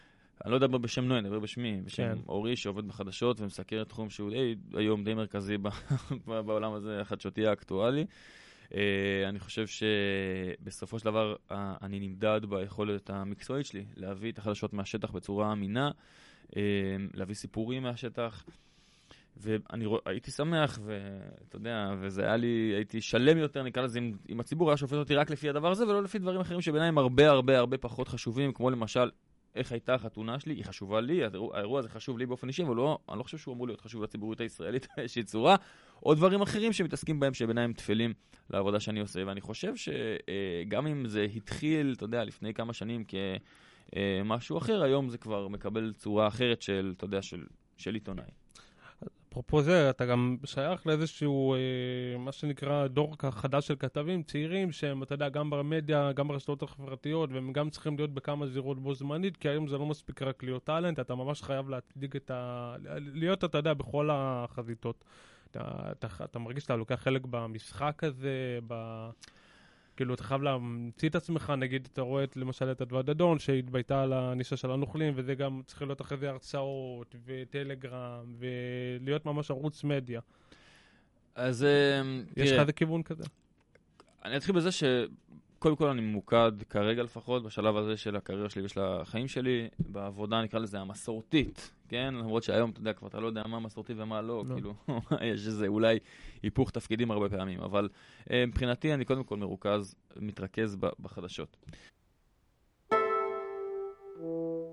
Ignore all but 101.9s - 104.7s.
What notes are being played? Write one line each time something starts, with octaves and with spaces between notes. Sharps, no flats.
G4 A4 C5 E5
E3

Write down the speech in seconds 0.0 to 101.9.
אני לא אדבר בשם נוי, אני אדבר בשמי, בשם כן. אורי שעובד בחדשות ומסקר תחום שהוא די, היום די מרכזי בעולם הזה, החדשותי האקטואלי. Uh, אני חושב שבסופו של דבר uh, אני נמדד ביכולת המקצועית שלי להביא את החדשות מהשטח בצורה אמינה, uh, להביא סיפורים מהשטח. ואני רוא- הייתי שמח, ואתה יודע, וזה היה לי, הייתי שלם יותר, נקרא לזה, אם, אם הציבור היה שופט אותי רק לפי הדבר הזה, ולא לפי דברים אחרים שבעיניי הם הרבה הרבה הרבה פחות חשובים, כמו למשל, איך הייתה החתונה שלי, היא חשובה לי, האירוע, האירוע הזה חשוב לי באופן אישי, אבל לא, אני לא חושב שהוא אמור להיות חשוב לציבוריות הישראלית באיזושהי צורה, או דברים אחרים שמתעסקים בהם, שבעיניי הם טפלים לעבודה שאני עושה, ואני חושב שגם אם זה התחיל, אתה יודע, לפני כמה שנים כמשהו אחר, היום זה כבר מקבל צורה אחרת של, אתה יודע, של, של עיתונאי. אפרופו זה, אתה גם שייך לאיזשהו, אה, מה שנקרא, דור חדש של כתבים צעירים, שהם, אתה יודע, גם במדיה, גם ברשתות החברתיות, והם גם צריכים להיות בכמה זירות בו זמנית, כי היום זה לא מספיק רק להיות טאלנט, אתה ממש חייב להצדיק את ה... להיות, אתה יודע, בכל החזיתות. אתה, אתה, אתה מרגיש שאתה לוקח חלק במשחק הזה, ב... כאילו, אתה חייב להמציא את עצמך, נגיד, אתה רואה את, למשל את אדוה דדון, שהתבייתה על הנישה של הנוכלים, וזה גם צריך להיות אחרי זה הרצאות, וטלגרם, ולהיות ממש ערוץ מדיה. אז אה, יש לך איזה כיוון כזה? אני אתחיל בזה קודם כל אני ממוקד כרגע לפחות, בשלב הזה של הקריירה שלי ושל החיים שלי, בעבודה נקרא לזה המסורתית, כן? למרות שהיום, אתה יודע, כבר אתה לא יודע מה מסורתי ומה לא, לא. כאילו, יש איזה אולי היפוך תפקידים הרבה פעמים, אבל אה, מבחינתי אני קודם כל מרוכז, מתרכז בחדשות.